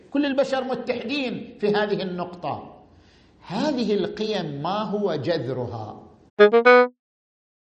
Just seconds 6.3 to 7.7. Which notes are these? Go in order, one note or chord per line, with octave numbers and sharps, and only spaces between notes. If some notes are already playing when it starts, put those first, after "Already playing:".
G#3
A#3
B3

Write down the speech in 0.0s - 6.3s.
كل البشر متحدين في هذه النقطة. هذه القيم ما هو جذرها؟